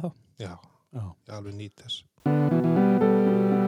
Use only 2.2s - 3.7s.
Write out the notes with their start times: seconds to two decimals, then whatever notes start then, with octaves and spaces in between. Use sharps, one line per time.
2.26 D3 B3
2.51 B2 E3
2.64 E3
2.76 G3 B3
3.01 G3 A4
3.26 B2
3.52 B3